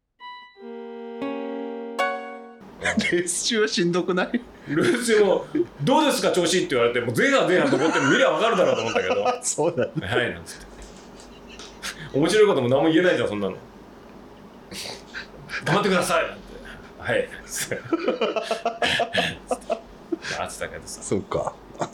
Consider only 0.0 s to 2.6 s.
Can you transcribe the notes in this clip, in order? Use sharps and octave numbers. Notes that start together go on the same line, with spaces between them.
B5
A#3 G4
C#4
C#5 F#5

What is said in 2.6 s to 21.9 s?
レース中はしんどくない？レース中も「どうですか調子?」って言われてもう前半前半と思って見りゃ分かるだろうと思ったけど「は そうだね。い」なんつって。面白いことも何も言えないじゃんそんなの。頑張ってください。なんて「はい」なってたけどさ。そっか。